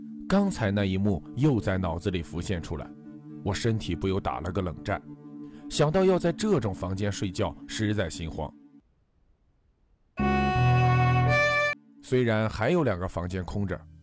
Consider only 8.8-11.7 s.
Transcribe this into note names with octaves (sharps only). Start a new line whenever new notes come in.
C#2 F#4
E1
D5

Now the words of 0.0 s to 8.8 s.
刚才那一幕又在脑子里浮现出来，我身体不由打了个冷战。想到要在这种房间睡觉，实在心慌。